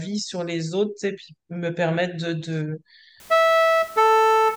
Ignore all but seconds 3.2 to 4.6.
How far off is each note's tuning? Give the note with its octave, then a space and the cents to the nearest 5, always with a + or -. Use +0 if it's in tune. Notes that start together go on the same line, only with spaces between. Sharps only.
E5 -10
A4 +5